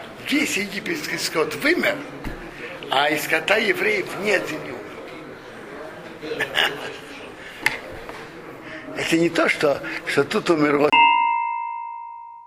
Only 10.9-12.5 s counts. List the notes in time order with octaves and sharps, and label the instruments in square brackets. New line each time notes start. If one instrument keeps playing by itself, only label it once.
[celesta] A#5 B5 C7 E7 F7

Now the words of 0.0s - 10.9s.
весь египетский скот вымер, а из скота евреев ни один не умер. Это не то, что, что тут умерло